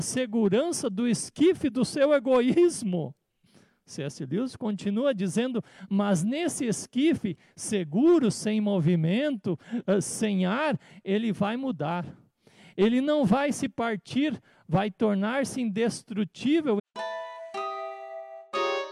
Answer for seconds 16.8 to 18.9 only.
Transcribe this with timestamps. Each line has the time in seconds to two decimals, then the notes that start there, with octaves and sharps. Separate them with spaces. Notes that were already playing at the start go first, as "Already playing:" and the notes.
16.96 B4 E5 A5
17.54 G4 D#6
18.53 D#4 F4 G4 G#4 C#5 D5 D#6